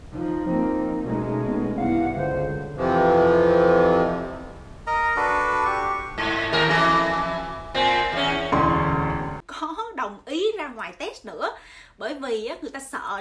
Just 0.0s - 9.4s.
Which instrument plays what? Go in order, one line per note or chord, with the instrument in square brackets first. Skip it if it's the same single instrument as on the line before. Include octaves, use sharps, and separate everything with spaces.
[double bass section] F3 [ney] D#4
[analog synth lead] F3 [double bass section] A#3 C4
[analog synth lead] B2 [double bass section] G#3 C#4 [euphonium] A3
[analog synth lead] B3
[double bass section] C2 G2 [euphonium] E4 [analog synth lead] F5 [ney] F#5
[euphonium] C#2 [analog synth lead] D3 [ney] C5
[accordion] F2 C3 E3 F3
[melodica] A#4 D#5 A#5
D4 F#4 A4 B4
G4 C#6
[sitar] G#2
D#2 A2 A#4
F2 E3 A4
A#2 C4
E2 C#4
[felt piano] E1 A1 D2 C#4 C6 C#6